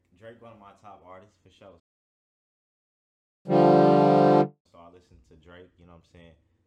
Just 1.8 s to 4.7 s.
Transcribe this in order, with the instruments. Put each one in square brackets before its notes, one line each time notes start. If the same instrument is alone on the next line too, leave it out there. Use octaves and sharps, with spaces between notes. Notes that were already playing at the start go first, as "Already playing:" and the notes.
[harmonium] D3 F3 G3